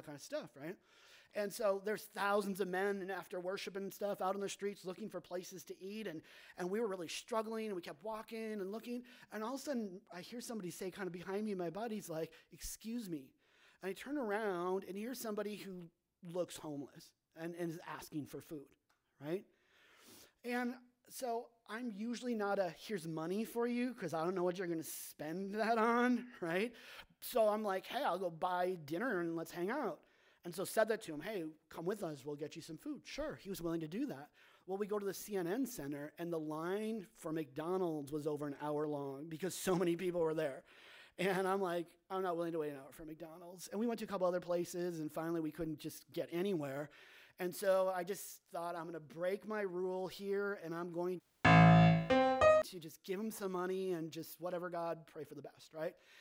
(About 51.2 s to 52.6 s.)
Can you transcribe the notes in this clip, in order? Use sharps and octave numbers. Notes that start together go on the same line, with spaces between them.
A1
C4
D#5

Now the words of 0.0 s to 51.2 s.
that kind of stuff, right? And so there's thousands of men and after worship and stuff out on the streets looking for places to eat. And, and we were really struggling and we kept walking and looking. And all of a sudden I hear somebody say kind of behind me, my buddy's like, excuse me. And I turn around and hear somebody who looks homeless and, and is asking for food, right? And so I'm usually not a here's money for you because I don't know what you're going to spend that on, right? So I'm like, hey, I'll go buy dinner and let's hang out. And so said that to him, hey, come with us, we'll get you some food. Sure, he was willing to do that. Well, we go to the CNN Center, and the line for McDonald's was over an hour long because so many people were there. And I'm like, I'm not willing to wait an hour for McDonald's. And we went to a couple other places, and finally we couldn't just get anywhere. And so I just thought, I'm going to break my rule here, and I'm going